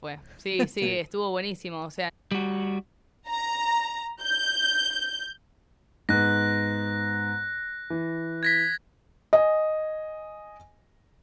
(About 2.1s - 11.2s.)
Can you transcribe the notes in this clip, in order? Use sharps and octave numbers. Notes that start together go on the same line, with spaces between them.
G3 F#4
A#5
G6
G#2 B3 F#6 A#6
E3
G#6 A#6 B6
D#5 G#5